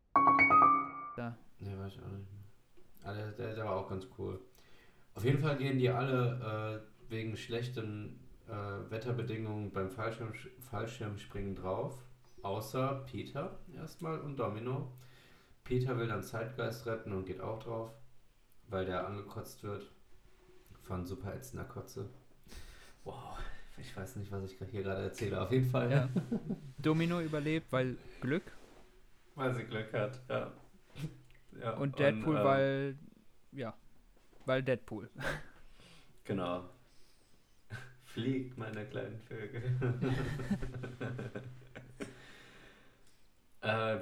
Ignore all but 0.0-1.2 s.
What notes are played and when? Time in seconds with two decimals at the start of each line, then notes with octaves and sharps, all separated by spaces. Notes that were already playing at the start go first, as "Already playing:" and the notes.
0.16 C#6
0.27 C#6
0.39 C#7
0.50 D#6
0.62 D6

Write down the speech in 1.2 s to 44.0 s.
da. Ne, weiß ich auch nicht mehr. Aber der, der, der war auch ganz cool. Auf jeden Fall gehen die alle äh, wegen schlechten äh, Wetterbedingungen beim Fallschirm, Fallschirmspringen drauf. Außer Peter erstmal und Domino. Peter will dann Zeitgeist retten und geht auch drauf, weil der angekotzt wird von super ätzender Kotze. Wow, ich weiß nicht, was ich hier gerade erzähle. Auf jeden Fall. Ja. Domino überlebt, weil Glück. Weil sie Glück hat, ja. ja Und Deadpool, ähm, weil. Ja. Weil Deadpool. Genau. Fliegt, meine kleinen Vögel. äh,